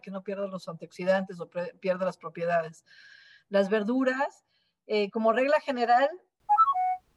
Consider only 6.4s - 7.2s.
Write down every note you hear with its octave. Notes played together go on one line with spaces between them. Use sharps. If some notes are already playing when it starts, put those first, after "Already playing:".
G#5
E6
C#6
F#5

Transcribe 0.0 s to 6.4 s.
que no pierda los antioxidantes o pierda las propiedades. Las verduras, eh, como regla general,